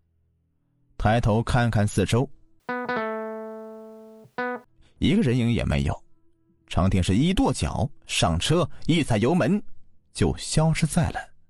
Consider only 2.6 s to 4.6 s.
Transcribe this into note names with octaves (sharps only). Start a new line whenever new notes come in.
B3
B3
A3
B3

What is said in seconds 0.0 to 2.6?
抬头看看四周，